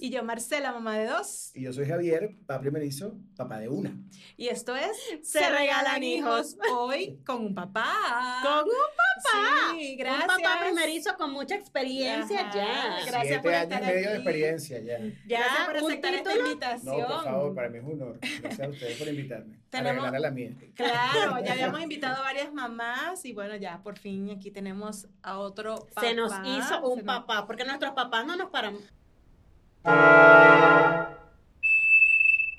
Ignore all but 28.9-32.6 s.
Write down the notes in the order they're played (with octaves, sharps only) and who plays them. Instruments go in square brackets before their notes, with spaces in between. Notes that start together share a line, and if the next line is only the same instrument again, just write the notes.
[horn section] D3 E3 A#4 E5 G#5
[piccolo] E7